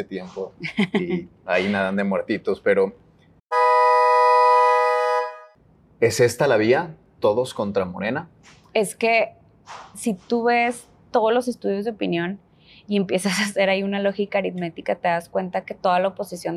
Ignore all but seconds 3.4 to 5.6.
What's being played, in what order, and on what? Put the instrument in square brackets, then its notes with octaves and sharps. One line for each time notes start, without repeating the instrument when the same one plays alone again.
[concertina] B4 D#5 G#5 B5